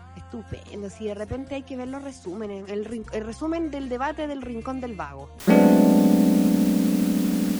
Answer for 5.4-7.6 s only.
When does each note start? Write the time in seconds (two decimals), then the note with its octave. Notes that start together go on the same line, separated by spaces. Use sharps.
5.47 F#3 G#3 A3 B3 C4 D4